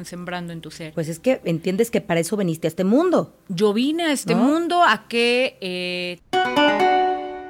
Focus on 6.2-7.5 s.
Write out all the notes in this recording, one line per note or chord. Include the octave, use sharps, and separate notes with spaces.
F#4
B3
D4
G#3
F#4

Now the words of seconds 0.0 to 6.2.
sembrando en tu ser. Pues es que entiendes que para eso veniste a este mundo. Yo vine a este mundo a que eh,